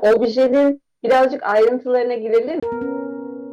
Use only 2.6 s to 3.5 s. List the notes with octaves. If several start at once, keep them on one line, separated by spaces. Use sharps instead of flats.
A#4
B3
C#4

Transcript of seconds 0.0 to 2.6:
objenin birazcık ayrıntılarına girelim